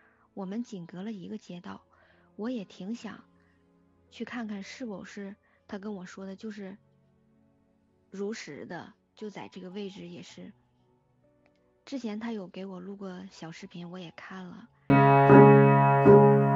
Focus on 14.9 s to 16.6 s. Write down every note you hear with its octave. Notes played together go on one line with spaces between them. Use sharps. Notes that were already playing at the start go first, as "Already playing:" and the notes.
Already playing: C#3 G#3 C#4
C#3 G#3 C#4
C#3 G#3 C#4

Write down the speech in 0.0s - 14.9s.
我们仅隔了一个街道，我也挺想去看看是否是他跟我说的，就是如实的，就在这个位置也是。之前他有给我录过小视频，我也看了